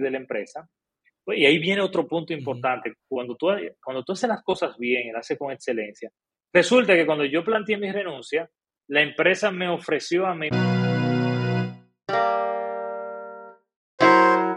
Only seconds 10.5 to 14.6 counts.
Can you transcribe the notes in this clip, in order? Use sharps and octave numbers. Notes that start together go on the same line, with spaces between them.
B2 D#3 F#3 B4 F5 D#7
G3 A#3
F#3 E4 A#4 C5